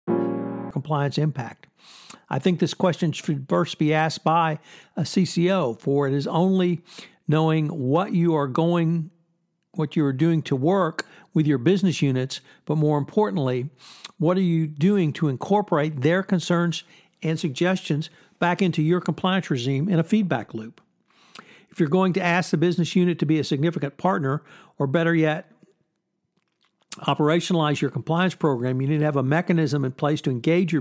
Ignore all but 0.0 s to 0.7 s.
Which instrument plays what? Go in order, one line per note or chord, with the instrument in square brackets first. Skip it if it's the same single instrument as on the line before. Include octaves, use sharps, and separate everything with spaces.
[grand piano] A#2 G3 C#4 [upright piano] F3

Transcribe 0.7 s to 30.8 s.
compliance impact. I think this question should first be asked by a CCO, for it is only knowing what you are going, what you are doing to work with your business units, but more importantly, what are you doing to incorporate their concerns and suggestions back into your compliance regime in a feedback loop? If you're going to ask the business unit to be a significant partner, or better yet, operationalize your compliance program, you need to have a mechanism in place to engage your